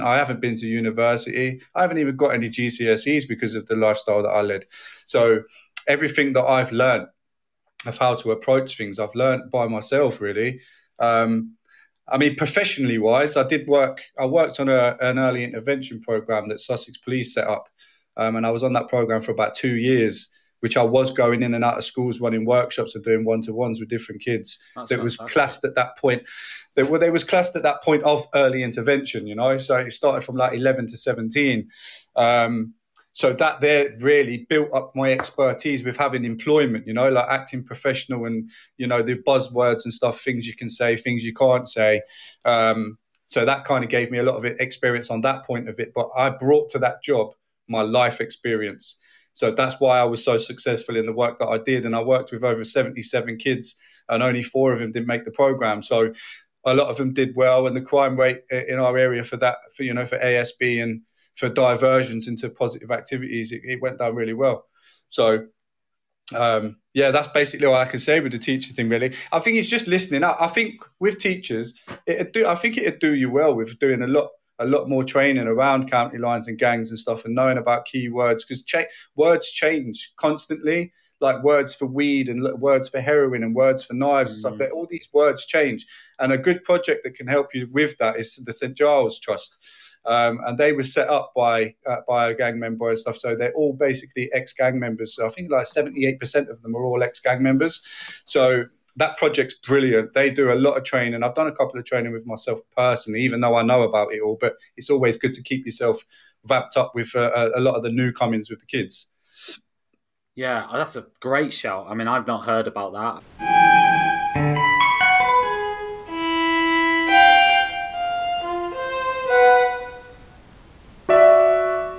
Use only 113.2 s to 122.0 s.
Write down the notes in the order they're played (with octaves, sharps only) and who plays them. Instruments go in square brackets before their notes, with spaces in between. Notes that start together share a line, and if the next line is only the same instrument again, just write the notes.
[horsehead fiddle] G5 G#5
[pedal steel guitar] D3
B5
C#6
F#5
B4
G#4
[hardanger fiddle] E4
F5 G5
[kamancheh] F5
F4
C5
B4 F#5
[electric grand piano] F#4 D5 E5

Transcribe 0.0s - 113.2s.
I haven't been to university. I haven't even got any GCSEs because of the lifestyle that I led. So everything that I've learned of how to approach things, I've learned by myself. Really, um, I mean, professionally wise, I did work. I worked on a, an early intervention program that Sussex Police set up, um, and I was on that program for about two years. Which I was going in and out of schools, running workshops and doing one to ones with different kids. That was classed at that point. They were they was classed at that point of early intervention. You know, so it started from like eleven to seventeen. Um, so that there really built up my expertise with having employment you know like acting professional and you know the buzzwords and stuff things you can say things you can't say. Um, so that kind of gave me a lot of experience on that point of it but i brought to that job my life experience. So that's why i was so successful in the work that i did and i worked with over 77 kids and only four of them didn't make the program. So a lot of them did well and the crime rate in our area for that for you know for asb and for diversions into positive activities, it, it went down really well. So, um, yeah, that's basically all I can say with the teacher thing. Really, I think it's just listening. I, I think with teachers, it do. I think it'd do you well with doing a lot a lot more training around county lines and gangs and stuff and knowing about keywords because cha- words change constantly like words for weed and words for heroin and words for knives and stuff mm. all these words change and a good project that can help you with that is the st giles trust um, and they were set up by uh, by a gang member and stuff. So they're all basically ex gang members. So I think like seventy eight percent of them are all ex gang members. So that project's brilliant. They do a lot of training. I've done a couple of training with myself personally, even though I know about it all. But it's always good to keep yourself wrapped up with uh, a lot of the new comings with the kids. Yeah, that's a great shout. I mean, I've not heard about that.